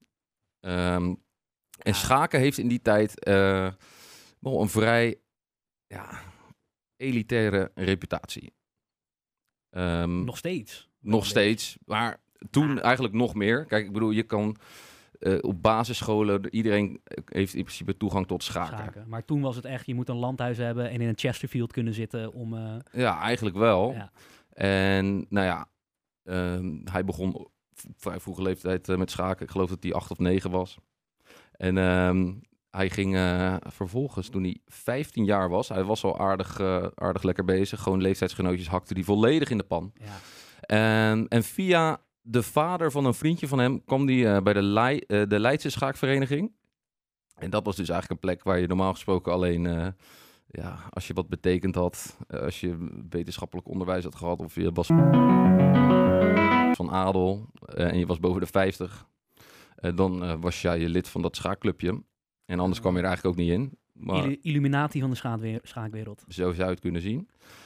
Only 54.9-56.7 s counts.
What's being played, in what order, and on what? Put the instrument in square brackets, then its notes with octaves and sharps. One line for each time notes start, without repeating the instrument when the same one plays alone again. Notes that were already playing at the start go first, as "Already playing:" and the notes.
Already playing: [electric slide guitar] E3
C#3
B3
F#3
F#2
C#3
B3
F#3
F#2
G#3
E4
B3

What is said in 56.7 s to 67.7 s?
van adel en je was boven de 50, eh, dan was jij je lid van dat schaakclubje. En anders kwam je er eigenlijk ook niet in. Maar Illu- Illuminati van de schaakwe- schaakwereld. zo zou je het kunnen zien.